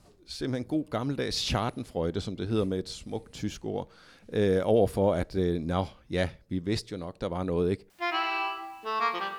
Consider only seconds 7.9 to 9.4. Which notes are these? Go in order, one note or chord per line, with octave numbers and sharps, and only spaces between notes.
F4
E4 G4
A3
A#3
F3
G3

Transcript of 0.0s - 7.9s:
simpelthen god gammeldags Schadenfreude, som det hedder med et smukt tysk ord, øh, overfor at, øh, nå, ja, vi vidste jo nok, der var noget, ikke?